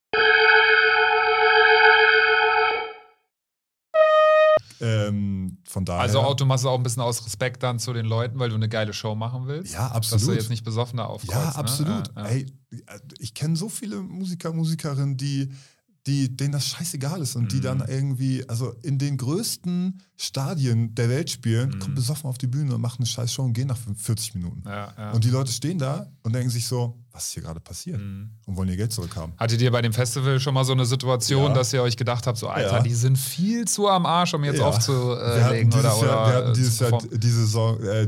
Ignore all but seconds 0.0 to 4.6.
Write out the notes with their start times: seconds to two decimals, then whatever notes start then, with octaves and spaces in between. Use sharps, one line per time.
0.13 A4 F#5 G#5 G6
3.95 D#5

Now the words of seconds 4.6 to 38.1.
Ähm, von daher. Also es auch ein bisschen aus Respekt dann zu den Leuten, weil du eine geile Show machen willst. Ja, Dass du absolut. jetzt nicht besoffen da aufkreuzt. ja, ne? absolut. Ja, ja. Ey, ich kenne so viele Musiker, Musikerinnen, die die, denen das scheißegal ist und die dann irgendwie, also in den größten Stadien der Welt spielen, kommen besoffen auf die Bühne und machen eine scheiß Show und gehen nach 40 Minuten. Ja, ja. Und die Leute stehen da und denken sich so, was ist hier gerade passiert? Und wollen ihr Geld zurückhaben. Hattet ihr bei dem Festival schon mal so eine Situation, Ja. dass ihr euch gedacht habt, so Alter, die sind viel zu am Arsch, um jetzt Ja. wir aufzulegen hatten dieses oder, Jahr, oder wir hatten äh, dieses Jahr die Saison, äh,